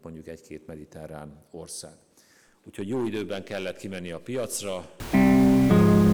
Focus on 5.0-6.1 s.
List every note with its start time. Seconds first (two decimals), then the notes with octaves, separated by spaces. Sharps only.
5.13 C2 C3 G3
5.70 G#2 F3 G#3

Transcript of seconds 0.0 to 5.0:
mondjuk egy-két mediterrán ország. Úgyhogy jó időben kellett kimenni a piacra,